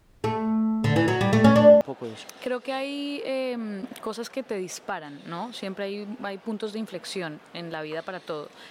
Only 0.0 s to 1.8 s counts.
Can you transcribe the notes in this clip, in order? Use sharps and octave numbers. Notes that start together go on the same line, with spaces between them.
A3
D3
E3
F#3
G3
A3
C#4
D4